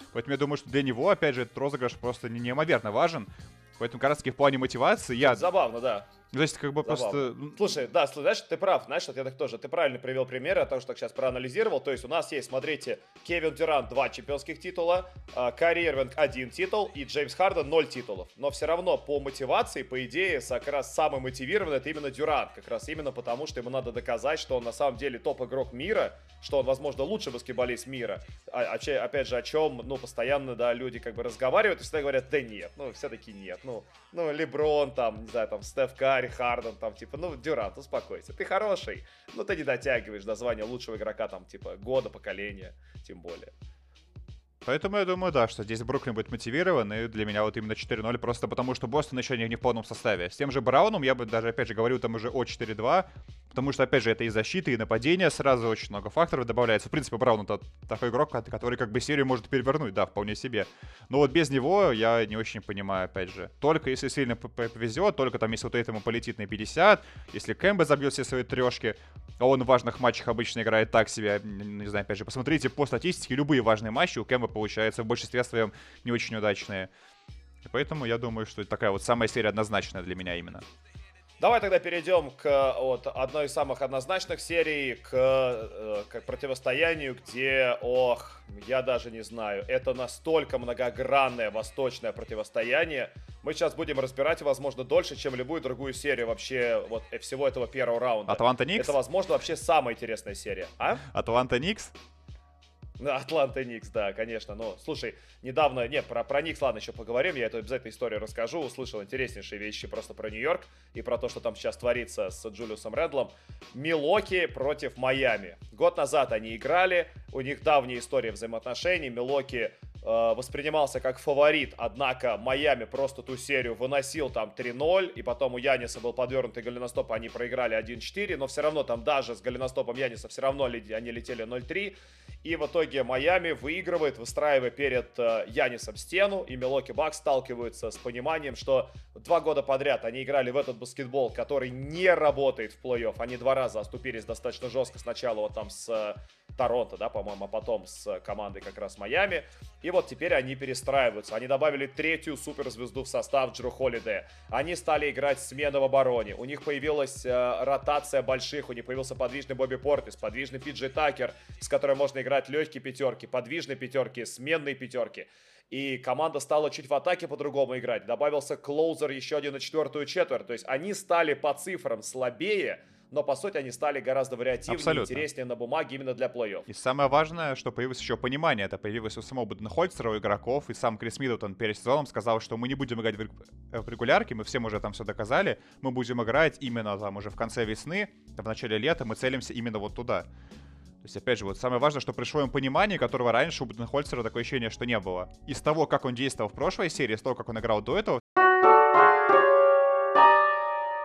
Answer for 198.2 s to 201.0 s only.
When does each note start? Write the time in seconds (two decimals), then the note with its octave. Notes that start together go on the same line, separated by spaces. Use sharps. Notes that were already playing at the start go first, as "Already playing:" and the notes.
198.37 F#4
198.62 F#4 A4 D5
198.94 F#4 G#4 F5 C6
199.29 G4 C#5
200.15 D5 G#5 A#5 D#6